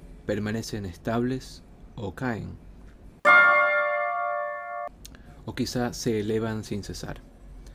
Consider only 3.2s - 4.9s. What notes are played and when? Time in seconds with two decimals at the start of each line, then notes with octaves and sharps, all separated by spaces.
3.25 D5 F5 C#6